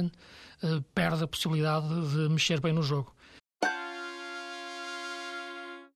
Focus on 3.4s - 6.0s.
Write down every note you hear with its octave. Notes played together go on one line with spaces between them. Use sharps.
C#4 F4 F#5 A5 G6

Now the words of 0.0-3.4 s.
uh, perde a possibilidade de mexer bem no jogo.